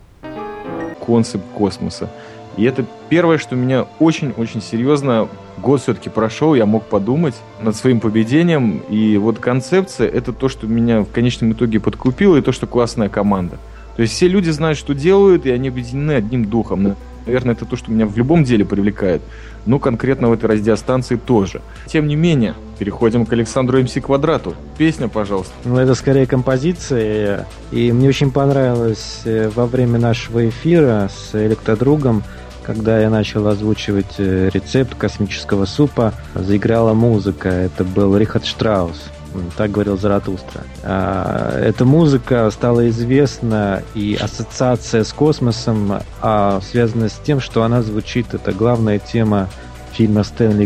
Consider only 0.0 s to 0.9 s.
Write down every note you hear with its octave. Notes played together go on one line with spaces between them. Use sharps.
C3 D#4
A3 G#4 G#5 D6
A2 C#3 E3 F3 C4
D#4 D5 A#6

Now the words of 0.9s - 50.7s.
концепт космоса. И это первое, что меня очень-очень серьезно год все-таки прошел, я мог подумать над своим поведением. И вот концепция— это то, что меня в конечном итоге подкупило, и то, что классная команда. То есть все люди знают, что делают, и они объединены одним духом. Наверное, это то, что меня в любом деле привлекает. Ну, конкретно в этой радиостанции тоже. Тем не менее, переходим к Александру МС Квадрату. Песня, пожалуйста. Ну, это скорее композиция. И мне очень понравилось э, во время нашего эфира с электродругом когда я начал озвучивать э, рецепт космического супа, заиграла музыка. Это был Рихард Штраус. Так говорил Заратустра. А, эта музыка стала известна, и ассоциация с космосом а, связана с тем, что она звучит, это главная тема фильма Стэнли